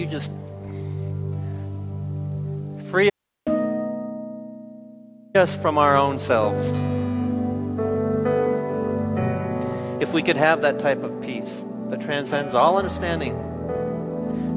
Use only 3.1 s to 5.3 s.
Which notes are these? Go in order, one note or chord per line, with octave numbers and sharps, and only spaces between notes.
A3 B3 D#4 D#5